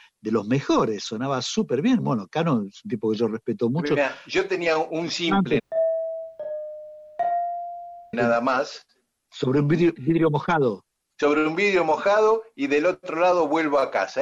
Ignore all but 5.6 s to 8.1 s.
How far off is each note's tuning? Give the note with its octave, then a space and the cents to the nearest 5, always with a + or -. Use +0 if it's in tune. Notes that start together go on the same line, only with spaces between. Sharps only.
E5 -20
D#5 -40
F5 -5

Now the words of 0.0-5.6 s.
de los mejores, sonaba súper bien. Bueno, Cano es un tipo que yo respeto mucho, Mira, yo tenía un simple Ah,